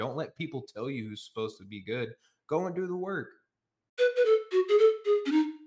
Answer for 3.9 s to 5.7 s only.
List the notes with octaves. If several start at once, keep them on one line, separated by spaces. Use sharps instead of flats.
B4
B4
A4
F#4
G#4
A4
G#4
C#4
D#4